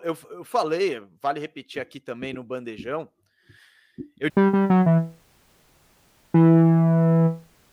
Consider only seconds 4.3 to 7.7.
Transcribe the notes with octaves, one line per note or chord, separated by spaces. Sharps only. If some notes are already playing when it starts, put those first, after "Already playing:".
G3
G3
F#3
E3
E3